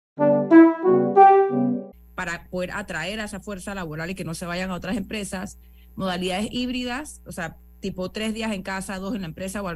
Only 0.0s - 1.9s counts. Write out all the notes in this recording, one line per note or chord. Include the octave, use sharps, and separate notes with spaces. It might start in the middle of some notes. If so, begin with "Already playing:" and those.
D3 G3 B3 D4
E4
C#3 G3 B3 F#4
G4
C#3 G3 B3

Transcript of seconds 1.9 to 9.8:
para poder atraer a esa fuerza laboral y que no se vayan a otras empresas, modalidades híbridas, o sea, tipo tres días en casa, dos en la empresa o al